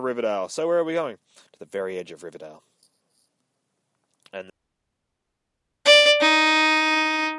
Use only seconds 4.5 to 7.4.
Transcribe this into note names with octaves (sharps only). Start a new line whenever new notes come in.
D5
D#4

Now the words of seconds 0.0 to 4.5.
Riverdale. So where are we going? To the very edge of Riverdale. And